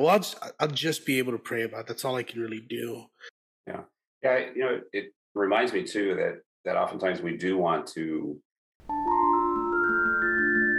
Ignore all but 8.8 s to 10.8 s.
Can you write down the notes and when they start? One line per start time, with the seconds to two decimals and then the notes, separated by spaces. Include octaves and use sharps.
8.89 D4 A5
9.06 F4 A#5
9.11 C6
9.23 D4
9.33 E6
9.39 F4
9.56 A3 E6
9.72 A4 F6
9.84 G6
9.89 A3 F6
10.05 A3 G6
10.22 F4 A6
10.38 D4 G6
10.55 A3 A6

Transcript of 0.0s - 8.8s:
Well, I'll just, I'll just be able to pray about. That's all I can really do. Yeah. Yeah. You know, it reminds me too that, that oftentimes we do want to,